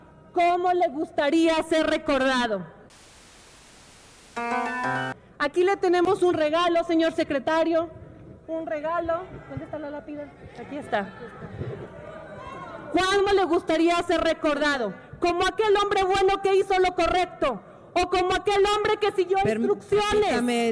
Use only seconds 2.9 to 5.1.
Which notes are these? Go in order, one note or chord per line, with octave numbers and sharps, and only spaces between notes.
A#3
B3
A5
C3
F#5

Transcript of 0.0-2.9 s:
cómo le gustaría ser recordado.